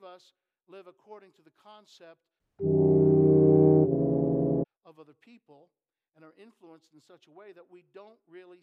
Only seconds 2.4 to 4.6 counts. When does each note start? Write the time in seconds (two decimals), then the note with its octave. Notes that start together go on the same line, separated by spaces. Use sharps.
2.61 F#2 D#3 G4
3.86 D#2 C#3 E3